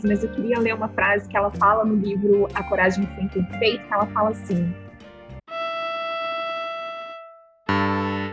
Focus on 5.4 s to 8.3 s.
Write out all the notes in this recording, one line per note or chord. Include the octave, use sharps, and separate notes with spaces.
E5
G2 A4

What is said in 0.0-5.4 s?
mas eu queria ler uma frase que ela fala no livro A Coragem Sem Perfeito, que ela fala assim,